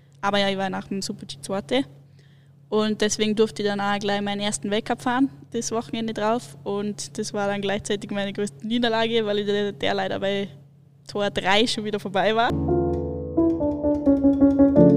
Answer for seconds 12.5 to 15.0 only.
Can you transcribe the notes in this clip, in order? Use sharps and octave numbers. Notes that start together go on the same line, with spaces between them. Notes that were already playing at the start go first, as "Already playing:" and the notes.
Already playing: E2 D3 A3 C#4
F4
E4
D4
D4
C#4
C#4
C#4
C#4
C#3 F3 A3 D4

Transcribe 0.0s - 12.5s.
Aber ja, ich war nach dem Super-G zweite. Und deswegen durfte ich dann auch gleich meinen ersten Weltcup fahren, das Wochenende drauf. Und das war dann gleichzeitig meine größte Niederlage, weil ich der, der leider bei Tor 3 schon wieder vorbei war.